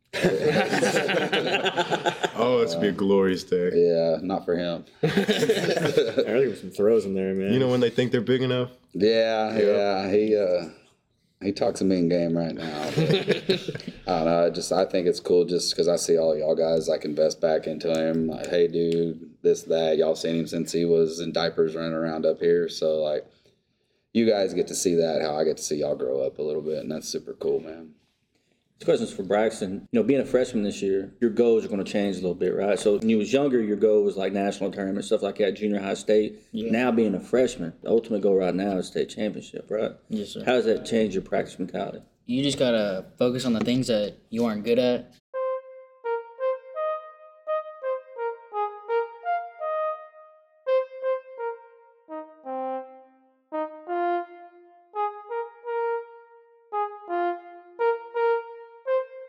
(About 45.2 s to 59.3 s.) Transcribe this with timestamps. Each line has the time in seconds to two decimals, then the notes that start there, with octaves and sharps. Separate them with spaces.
45.34 C5
46.05 A#4
46.40 C5
46.76 D#5
47.47 D#5
47.83 C5
48.18 A#4
48.54 G#4
48.89 A#4
49.25 F5
49.61 D#5
50.67 C5
51.03 C5
51.38 A#4
52.10 D#4
52.46 C4
53.52 D#4
53.88 F4
54.95 G#4
55.30 A#4
55.66 A#4
56.73 G#4
57.09 F4
57.80 A#4
58.16 A#4
58.87 C5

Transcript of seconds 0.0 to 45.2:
oh, it's gonna be a glorious day. yeah, not for him. I think with some throws in there, man. You know when they think they're big enough? Yeah, yeah, he uh, he talks a mean game right now. but I don't know. I just I think it's cool just because I see all y'all guys like invest back into him. Like, hey, dude, this that y'all seen him since he was in diapers running around up here. So like, you guys get to see that how I get to see y'all grow up a little bit, and that's super cool, man. This question's for Braxten. You know, being a freshman this year, your goals are going to change a little bit, right? So when you was younger, your goal was like national tournament stuff like that, junior high state. Now being a freshman, the ultimate goal right now is state championship, right? Yes, sir. How does that change your practice mentality? you just gotta focus on the things that you aren't good at.